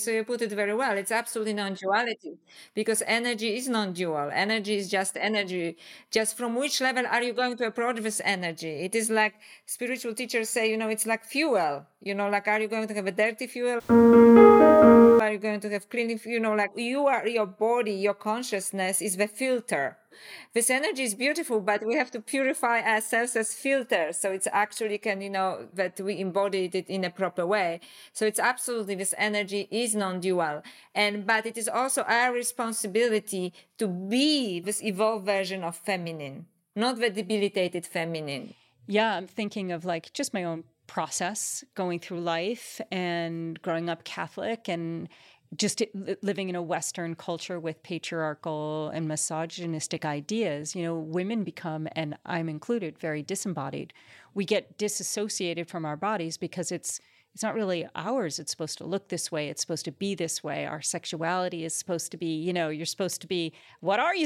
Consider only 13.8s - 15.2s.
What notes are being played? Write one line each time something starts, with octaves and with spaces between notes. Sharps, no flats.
A#3
A#3
G#4
D#4
A#3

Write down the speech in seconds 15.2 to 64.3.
Are you going to have clean? You know, like you are, your body, your consciousness is the filter. This energy is beautiful, but we have to purify ourselves as filters. So it's actually can, you know, that we embodied it in a proper way. So it's absolutely this energy is non-dual. And, but it is also our responsibility to be this evolved version of feminine, not the debilitated feminine. Yeah, I'm thinking of like just my own process going through life and growing up Catholic and just living in a Western culture with patriarchal and misogynistic ideas, you know, women become, and I'm included, very disembodied. We get disassociated from our bodies because it's it's not really ours. It's supposed to look this way. It's supposed to be this way. Our sexuality is supposed to be, you know, you're supposed to be, what are you